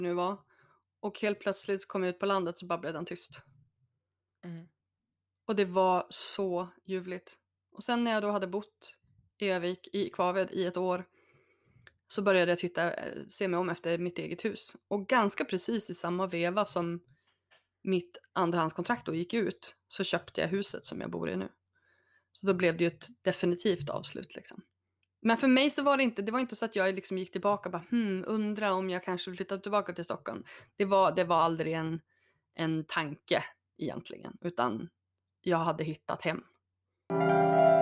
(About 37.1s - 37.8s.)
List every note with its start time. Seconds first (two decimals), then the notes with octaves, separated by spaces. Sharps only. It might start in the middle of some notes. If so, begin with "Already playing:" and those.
Already playing: C#3 E3 G3
37.20 F5
37.29 G5
37.53 E5
37.58 F5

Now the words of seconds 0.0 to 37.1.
nu var. Och helt plötsligt kom jag ut på landet så bara blev den tyst. Mm. Och det var så ljuvligt. Och sen när jag då hade bott i Övik, i Kvaved, i ett år så började jag titta, eh, se mig om efter mitt eget hus. Och ganska precis i samma veva som mitt andrahandskontrakt då gick ut så köpte jag huset som jag bor i nu. Så då blev det ju ett definitivt avslut liksom. Men för mig så var det inte, det var inte så att jag liksom gick tillbaka och bara hmm, undra om jag kanske flyttar tillbaka till Stockholm. Det var, det var aldrig en, en tanke egentligen, utan jag hade hittat hem.